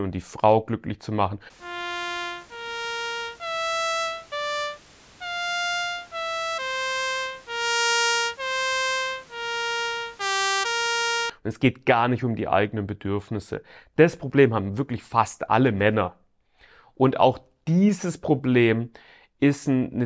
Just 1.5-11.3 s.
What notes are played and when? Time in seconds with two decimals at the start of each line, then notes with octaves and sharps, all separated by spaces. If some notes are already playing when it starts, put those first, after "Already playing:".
1.62 F4
2.52 A#4
3.42 E5
4.33 D5
5.23 F5
6.14 E5
6.59 C5
7.49 A#4
8.40 C5
9.31 A#4
10.21 G4
10.65 A#4